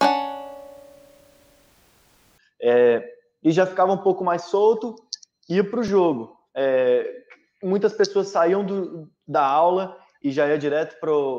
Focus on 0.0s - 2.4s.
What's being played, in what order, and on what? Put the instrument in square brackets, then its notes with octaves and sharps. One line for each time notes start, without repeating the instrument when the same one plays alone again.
[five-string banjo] C#4 D4 F#5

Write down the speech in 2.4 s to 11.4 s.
É, e já ficava um pouco mais solto, ia para o jogo. É, muitas pessoas saíam do, da aula e já ia direto para